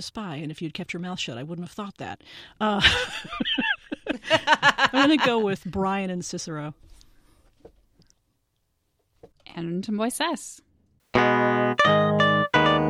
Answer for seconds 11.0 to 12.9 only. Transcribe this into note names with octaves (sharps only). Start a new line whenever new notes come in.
B2 G#3 B3
D5
G#2 D#3 G#3 D#5
D5
D#2 D#3 G#3 B3 B4
D5